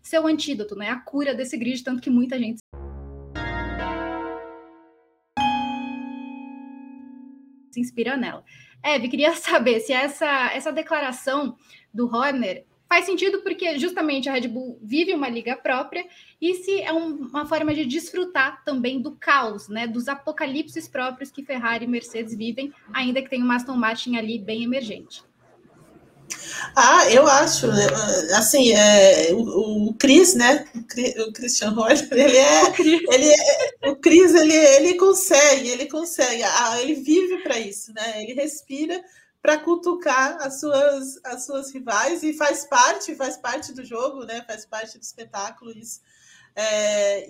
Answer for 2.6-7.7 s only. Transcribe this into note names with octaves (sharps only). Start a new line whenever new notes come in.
C#2
A#1 G2 D#4 F5 G#6 A#6
E4 A#4 C5 E5 F#5
B3 C#4 G#5 A5 G7